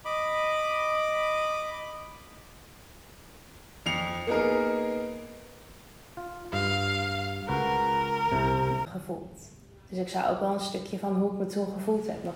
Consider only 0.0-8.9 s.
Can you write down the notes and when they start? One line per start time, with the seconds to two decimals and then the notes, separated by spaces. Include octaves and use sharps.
0.05 D#5 B5 D6
3.86 F2 C7 C#7 F7
4.27 A#3 B3 D#4 G#4 A#4
6.17 F4
6.53 G2 F5
7.48 C#2 F#4 A#4 B4
8.32 C2 C3